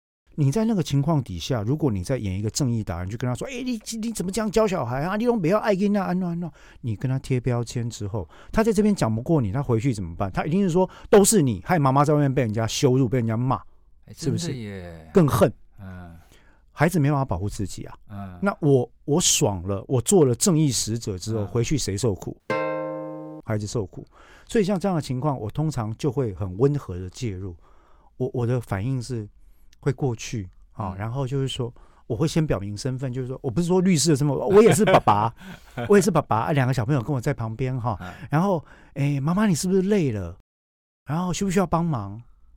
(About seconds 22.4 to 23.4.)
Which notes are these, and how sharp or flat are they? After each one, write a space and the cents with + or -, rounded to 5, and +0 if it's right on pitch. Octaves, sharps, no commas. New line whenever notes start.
D#3 +0 A4 +40 C5 +5